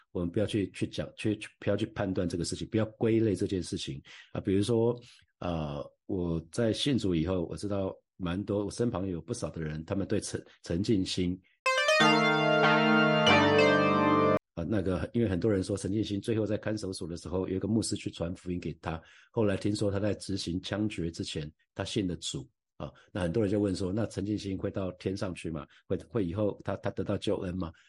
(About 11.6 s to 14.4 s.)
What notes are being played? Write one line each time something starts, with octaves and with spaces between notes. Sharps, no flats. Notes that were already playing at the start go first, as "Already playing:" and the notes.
C5
D5
D#5
D#3 A3 D#4 F5
D#3 A3 D#4
G2 D3 A3 D#4 D5
C5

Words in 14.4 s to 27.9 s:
啊，那个，因为很多人说陈建新最后在看守所的时候，有一个牧师去传福音给他。后来听说他在执行枪决之前，他信了主。啊，那很多人就问说，那陈建新会到天上去吗？会会以后他他得到救恩吗？